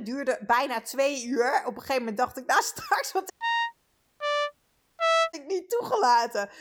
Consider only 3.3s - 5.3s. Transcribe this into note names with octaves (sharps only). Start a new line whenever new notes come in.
A#5
D5
E5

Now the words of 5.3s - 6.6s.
ik niet toegelaten.